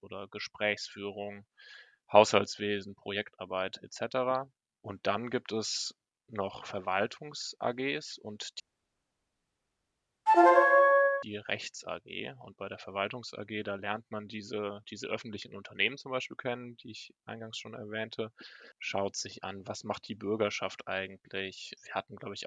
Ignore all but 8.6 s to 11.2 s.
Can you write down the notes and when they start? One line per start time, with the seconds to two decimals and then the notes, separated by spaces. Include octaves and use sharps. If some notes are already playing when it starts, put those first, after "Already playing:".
10.27 A5
10.36 F4
10.44 C5
10.53 C#5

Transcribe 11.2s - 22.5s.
die Rechts-AG. Und bei der Verwaltungs-AG, da lernt man diese, diese öffentlichen Unternehmen zum Beispiel kennen, die ich eingangs schon erwähnte, schaut sich an, was macht die Bürgerschaft eigentlich. Wir hatten, glaube ich,